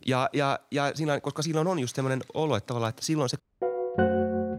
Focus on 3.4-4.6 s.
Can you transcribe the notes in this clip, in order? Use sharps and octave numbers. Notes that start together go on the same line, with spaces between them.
F#4 B4 F5
F#2 A3 F#4 C5 F#5 F#6